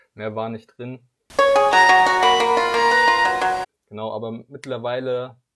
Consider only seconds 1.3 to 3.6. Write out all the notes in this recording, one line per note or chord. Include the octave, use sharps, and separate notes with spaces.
C#5
G#4
F#3 A#5
F#3
F#4
A#3 B5
A#3
F4
A#3 A#5
B4
F4
F#3
F#3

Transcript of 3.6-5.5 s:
Genau, aber mittlerweile